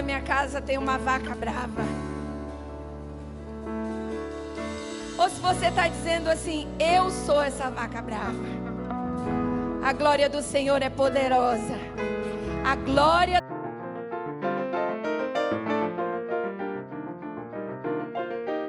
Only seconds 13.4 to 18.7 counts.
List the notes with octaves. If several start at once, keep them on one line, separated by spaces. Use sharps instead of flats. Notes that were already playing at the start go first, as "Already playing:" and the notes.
Already playing: C3
D#3 A#3 F4 A4
A#2
F3 C4
A#3
F4 A4
D3
G3 C4 F4
C4
F4 A4 D#5
A3
D#4 A#4
C4
D#4 A#4 D5 F5
A2
A3 D4 A4 D5
F3
A#3 F4 C5
A#3
F4 A#4 D#5
G3
A#3 D4 G4 A#4
C3
D#3 A#3 D4
F3
A3 D4
A#2
G3 A#3 D#4
C3
D#3 A#3 D4 F4
A#3
F4 C5 F5
A#3
D#4 G4